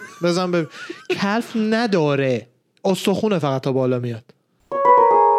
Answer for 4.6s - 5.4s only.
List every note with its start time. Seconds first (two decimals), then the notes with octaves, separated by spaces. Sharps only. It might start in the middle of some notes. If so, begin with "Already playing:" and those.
Already playing: D#5
4.72 C#5
4.85 B4
4.97 A#4
5.11 G#4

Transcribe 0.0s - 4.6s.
بزن ببین. کلف نداره. استخونه فقط تا بالا میاد.